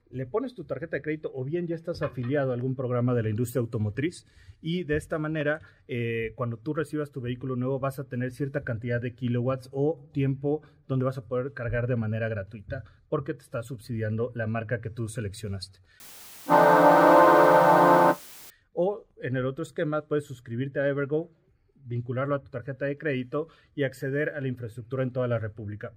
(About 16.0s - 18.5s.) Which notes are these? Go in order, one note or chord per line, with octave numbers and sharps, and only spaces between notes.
D3 E3 F3 C4 D4 D#4